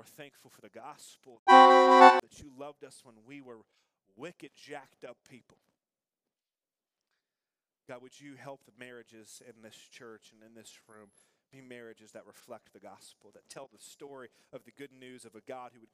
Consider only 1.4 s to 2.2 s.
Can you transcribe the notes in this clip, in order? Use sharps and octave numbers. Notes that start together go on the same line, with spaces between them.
C4 F#4 G5 B5
G5 B5
G5 B5
F#5 A5